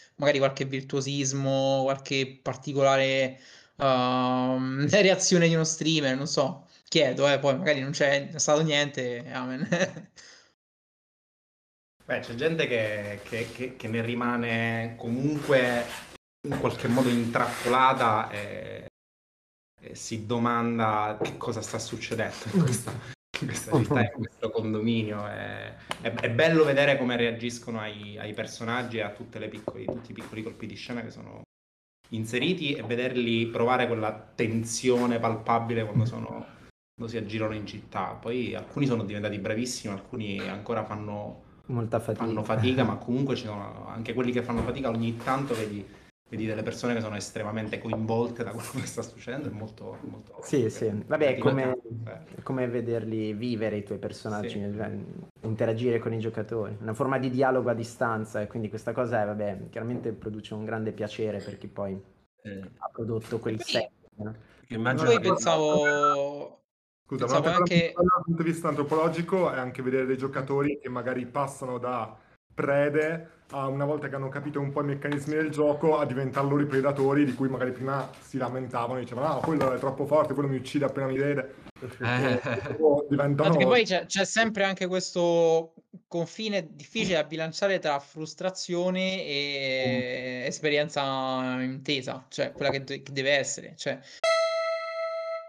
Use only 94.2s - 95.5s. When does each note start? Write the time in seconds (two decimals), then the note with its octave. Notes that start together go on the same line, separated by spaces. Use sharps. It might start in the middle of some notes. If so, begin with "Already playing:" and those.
94.24 E5 C7